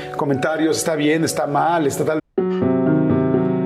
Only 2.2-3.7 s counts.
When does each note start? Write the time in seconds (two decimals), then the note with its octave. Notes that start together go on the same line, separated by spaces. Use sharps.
2.38 F#3
2.62 C3
2.86 D#3
3.10 C3
3.34 F#3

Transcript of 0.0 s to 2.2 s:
comentarios, está bien, está mal, está tal.